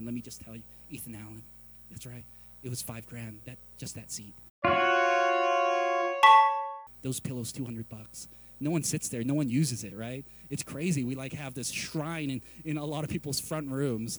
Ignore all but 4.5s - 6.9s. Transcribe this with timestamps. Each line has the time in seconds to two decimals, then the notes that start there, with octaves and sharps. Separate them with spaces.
4.65 F4 F#4 C#5
6.23 A5 C#6 B6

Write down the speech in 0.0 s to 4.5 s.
Let me just tell you, Ethan Allen. That's right. It was five grand. That just that seat.